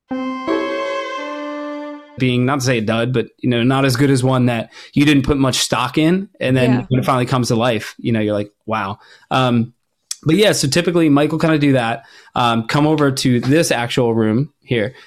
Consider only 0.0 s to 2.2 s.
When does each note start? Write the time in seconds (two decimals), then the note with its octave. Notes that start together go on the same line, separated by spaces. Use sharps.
0.11 C4 C5
0.48 E4 G4 A4 C#5
1.18 D4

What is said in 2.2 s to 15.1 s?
being, not to say a dud, but, you know, not as good as one that you didn't put much stock in. And then yeah. when it finally comes to life, you know, you're like, wow. Um, but yeah, so typically Mike will kind of do that. Um, come over to this actual room here,